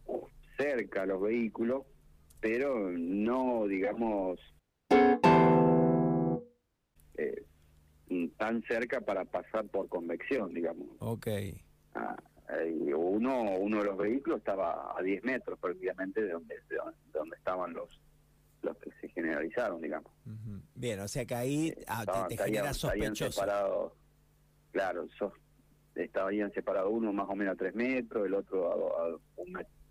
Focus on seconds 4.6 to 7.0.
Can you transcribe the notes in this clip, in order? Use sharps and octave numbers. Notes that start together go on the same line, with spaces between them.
B3 C#4 G#4 A4 C5
D2 E3 B3 G4 C5 A5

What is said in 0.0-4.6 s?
cerca los vehículos, pero no, digamos,